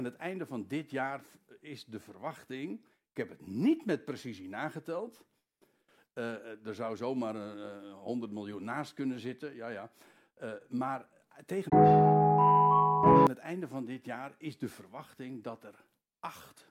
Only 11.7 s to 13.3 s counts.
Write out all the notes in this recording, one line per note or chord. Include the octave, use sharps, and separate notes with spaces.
D#3 G#3 B3 D#4 F#4 F#5
G#5
B5
C#6
C#3 E3 G#3 B5